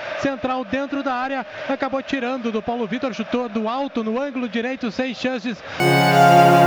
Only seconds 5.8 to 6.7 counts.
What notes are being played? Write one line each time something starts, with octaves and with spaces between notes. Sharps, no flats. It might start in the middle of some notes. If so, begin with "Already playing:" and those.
Already playing: C#3 F3 G#3 F#5
F5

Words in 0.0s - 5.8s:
Central dentro da área acabou tirando do Paulo Vitor. Chutou do alto no ângulo direito, sem chances